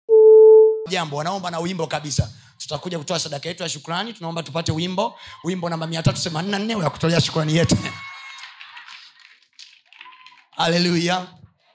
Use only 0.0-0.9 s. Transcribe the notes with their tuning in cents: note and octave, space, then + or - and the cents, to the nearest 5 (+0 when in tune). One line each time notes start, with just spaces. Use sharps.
A4 -10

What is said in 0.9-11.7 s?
jambo wanaomba na wimbo kabisa. Tutakuja kutoa sadaka yetu ya shukrani tunaomba tupate wimbo. Wimbo namba mia tatu themanini na nne wa kutolea shukrani yetu. Haleluya